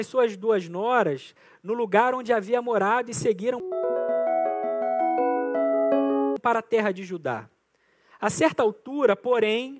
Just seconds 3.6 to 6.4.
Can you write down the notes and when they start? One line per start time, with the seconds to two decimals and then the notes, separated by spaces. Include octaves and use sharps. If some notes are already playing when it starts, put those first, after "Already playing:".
Already playing: F#4
3.72 G#4 E5
3.83 B4
3.90 B3
3.96 C#5
4.08 B3 E5
4.26 E4 F#5
4.45 G#4 C#5
4.63 B3 E5
4.81 B3 F#5
4.99 E4 F#5
5.18 C#4 B4
5.36 G#4
5.55 C#4 E5
5.73 G#4
5.92 C#4 C#5
6.10 G#4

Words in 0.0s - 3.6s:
as suas duas noras no lugar onde havia morado e seguiram